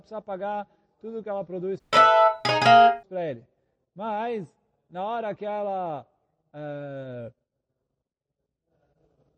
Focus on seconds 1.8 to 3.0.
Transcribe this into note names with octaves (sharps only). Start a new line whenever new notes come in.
A4 B4 D5 E5
D#4 G#4
A#3 G#4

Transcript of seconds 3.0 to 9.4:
para ele. Mas, na hora que ela uh,